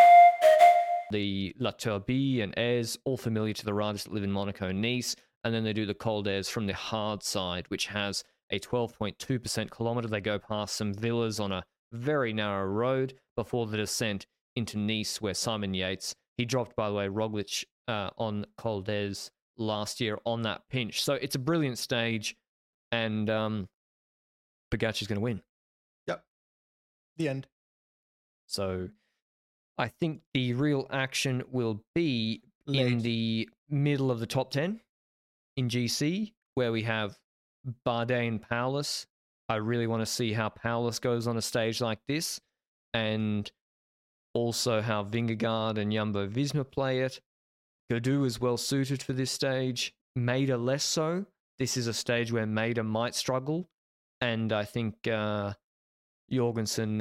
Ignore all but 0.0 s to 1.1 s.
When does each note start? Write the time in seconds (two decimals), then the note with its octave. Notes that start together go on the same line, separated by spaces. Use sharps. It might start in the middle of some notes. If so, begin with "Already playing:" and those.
Already playing: F5
0.43 D#5
0.59 F5